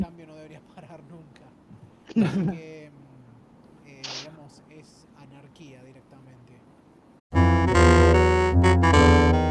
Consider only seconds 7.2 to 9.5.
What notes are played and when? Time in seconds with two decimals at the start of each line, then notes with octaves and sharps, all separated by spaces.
7.34 F2 E3
7.67 F#3
7.73 E2 F3
8.14 F#3
8.53 F2
8.63 F#3
8.83 E3
8.93 E2 D3
9.32 D#3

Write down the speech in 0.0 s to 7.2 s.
en cambio no debería parar nunca. Así que, mm, eh, digamos, es anarquía directamente.